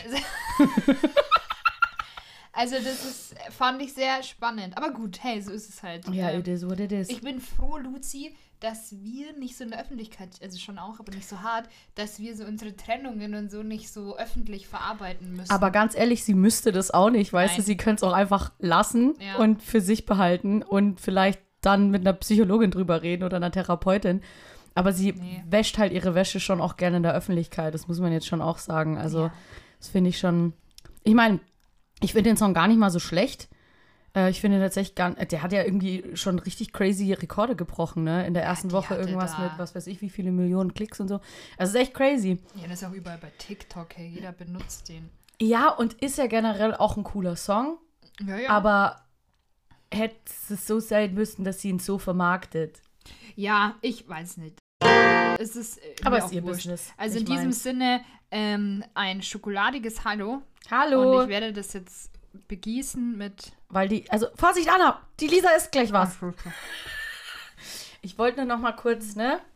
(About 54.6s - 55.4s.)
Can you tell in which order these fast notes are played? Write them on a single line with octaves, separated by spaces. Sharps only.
F3 A#3 G4